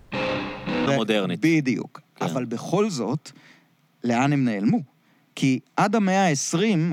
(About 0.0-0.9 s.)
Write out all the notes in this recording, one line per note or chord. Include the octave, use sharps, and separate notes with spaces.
C3 G3 D4 G#4 C5
F3 G#3 B3 D#4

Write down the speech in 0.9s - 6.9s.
זה, המודרנית. בדיוק. כן. אבל בכל זאת, לאן הם נעלמו? כי עד המאה ה-20,